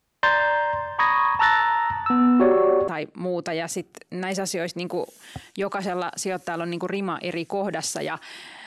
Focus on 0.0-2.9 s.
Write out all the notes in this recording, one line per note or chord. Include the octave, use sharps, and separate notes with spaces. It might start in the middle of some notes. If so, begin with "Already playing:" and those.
D5 A#5 C6 G6 A6
A#5 B5 C#6 D#6 G#6 A#6
A5 A#5 E6 F#6 A6 A#6
B3 E6
F#4 G4 C#5 D5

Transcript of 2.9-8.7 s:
tai muuta. Ja sitten näissä asioissa niin kuin jokaisella sijoittajalla on niin kuin rima eri kohdassa ja